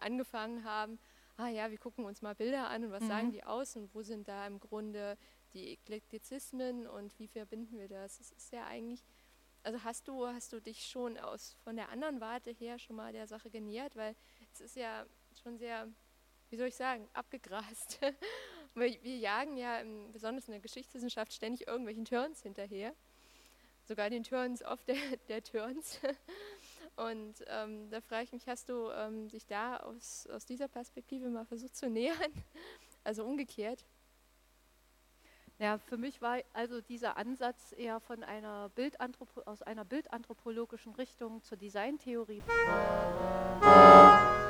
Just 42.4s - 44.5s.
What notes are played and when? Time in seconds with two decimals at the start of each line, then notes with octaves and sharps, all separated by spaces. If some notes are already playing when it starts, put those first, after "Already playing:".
42.48 A#4
42.65 A#2 F3 G#3
43.13 A#2 F#3
43.61 F#2 D3 G3 G#4
44.11 B2 G#3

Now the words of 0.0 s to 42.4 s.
angefangen haben, ah ja, wir gucken uns mal Bilder an und was mhm. sagen die aus und wo sind da im Grunde die Eklektizismen und wie verbinden wir das? Es ist ja eigentlich, also hast du, hast du dich schon aus von der anderen Warte her schon mal der Sache genähert, weil es ist ja schon sehr, wie soll ich sagen, abgegrast. wir, wir jagen ja besonders in der Geschichtswissenschaft ständig irgendwelchen Turns hinterher. Sogar den Turns auf der, der Turns. Und ähm, da frage ich mich, hast du ähm, dich da aus, aus dieser Perspektive mal versucht zu nähern? Also umgekehrt? Ja, für mich war also dieser Ansatz eher von einer Bildanthropo aus einer bildanthropologischen Richtung zur Designtheorie